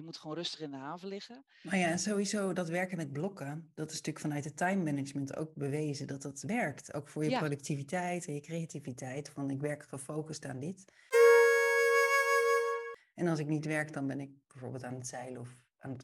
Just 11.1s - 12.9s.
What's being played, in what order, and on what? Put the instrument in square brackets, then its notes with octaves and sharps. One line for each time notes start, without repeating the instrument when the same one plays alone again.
[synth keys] A#4 [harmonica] C#5